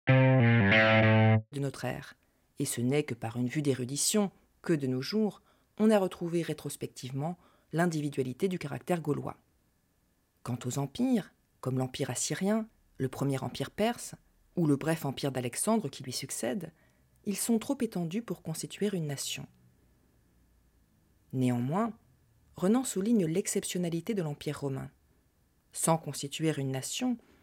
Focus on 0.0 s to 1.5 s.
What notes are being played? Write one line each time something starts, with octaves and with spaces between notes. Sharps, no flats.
C3
A#2
G2
A2
A2